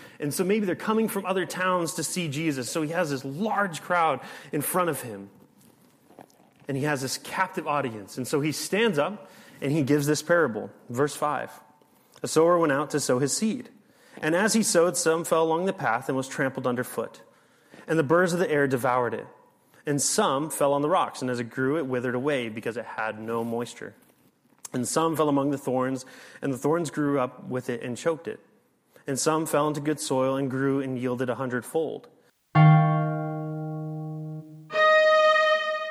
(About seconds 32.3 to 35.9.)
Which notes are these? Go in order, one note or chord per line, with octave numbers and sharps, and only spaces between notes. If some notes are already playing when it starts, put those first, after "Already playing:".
D#3 F5 G5 C#6 A6 C7
D#5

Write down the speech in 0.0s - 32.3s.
And so maybe they're coming from other towns to see Jesus. So he has this large crowd in front of him. And he has this captive audience. And so he stands up and he gives this parable. Verse 5 A sower went out to sow his seed. And as he sowed, some fell along the path and was trampled underfoot. And the birds of the air devoured it. And some fell on the rocks, and as it grew, it withered away because it had no moisture. And some fell among the thorns, and the thorns grew up with it and choked it. And some fell into good soil and grew and yielded a hundredfold.